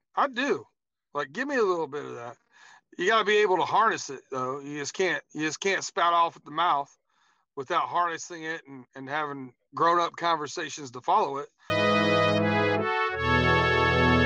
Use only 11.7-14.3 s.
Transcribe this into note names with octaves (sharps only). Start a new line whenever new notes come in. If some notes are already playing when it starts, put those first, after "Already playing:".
Already playing: G#2 E3 B4 D#5
G#4 B4
F#4 A4
E2 B2 A4 C#5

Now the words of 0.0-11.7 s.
I do. Like, give me a little bit of that. You got to be able to harness it, though. You just can't. You just can't spout off at the mouth without harnessing it and, and having grown up conversations to follow it.